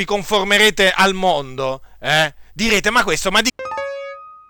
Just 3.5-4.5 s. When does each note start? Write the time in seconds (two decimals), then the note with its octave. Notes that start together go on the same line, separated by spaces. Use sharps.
3.59 C5
3.65 D#6
3.71 A5
3.77 C#5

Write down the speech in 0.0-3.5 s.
conformerete al mondo, eh, direte, ma questo, ma di